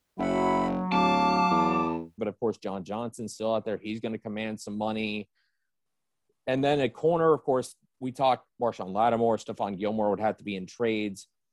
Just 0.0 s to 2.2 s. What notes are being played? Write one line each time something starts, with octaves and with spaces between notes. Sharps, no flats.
F#1 F#3 E5 F#5 B5
D1 F5 A5 D6
E2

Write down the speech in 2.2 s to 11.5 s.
but of course, John Johnson's still out there. He's going to command some money. And then at corner, of course, we talked Marshon Lattimore, Stephon Gilmore would have to be in trades.